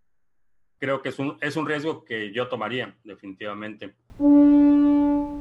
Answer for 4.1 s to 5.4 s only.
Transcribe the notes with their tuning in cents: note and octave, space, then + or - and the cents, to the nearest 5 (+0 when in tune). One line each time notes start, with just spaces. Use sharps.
D4 -25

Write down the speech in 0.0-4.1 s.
creo que es un, es un riesgo que yo tomaría, definitivamente.